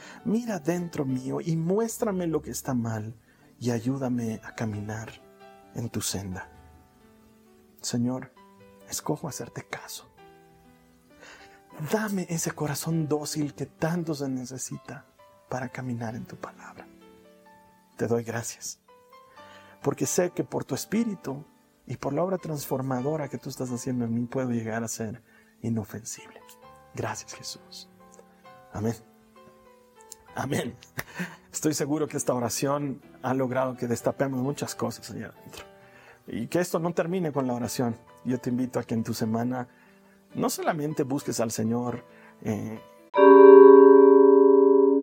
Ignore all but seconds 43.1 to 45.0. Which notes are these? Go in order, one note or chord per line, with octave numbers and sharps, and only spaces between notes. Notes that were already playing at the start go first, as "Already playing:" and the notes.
C#4 G4 G#4 D5 A#5 B5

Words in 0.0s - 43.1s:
mira dentro mío y muéstrame lo que está mal y ayúdame a caminar en tu senda. Señor, escojo hacerte caso. Dame ese corazón dócil que tanto se necesita para caminar en tu palabra. Te doy gracias, porque sé que por tu espíritu y por la obra transformadora que tú estás haciendo en mí puedo llegar a ser inofensible. Gracias Jesús. Amén. Amén. Estoy seguro que esta oración ha logrado que destapemos muchas cosas allá adentro. Y que esto no termine con la oración. Yo te invito a que en tu semana no solamente busques al Señor eh,